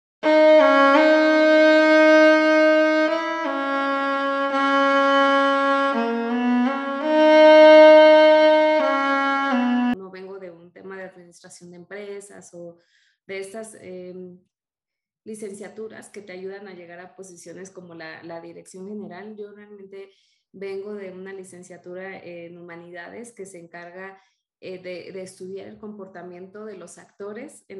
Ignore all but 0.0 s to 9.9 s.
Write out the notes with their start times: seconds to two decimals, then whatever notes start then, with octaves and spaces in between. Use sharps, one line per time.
0.23 D#4
0.60 C#4
0.95 D#4
3.09 E4
3.45 C#4
4.52 C#4
5.95 A#3
6.30 B3
6.66 C#4
7.01 D#4
8.80 C#4
9.52 B3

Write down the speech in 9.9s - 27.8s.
no, vengo de un tema de administración de empresas o de estas em, licenciaturas que te ayudan a llegar a posiciones como la, la dirección general. Yo realmente vengo de una licenciatura en humanidades que se encarga eh, de, estudiar el comportamiento de los actores en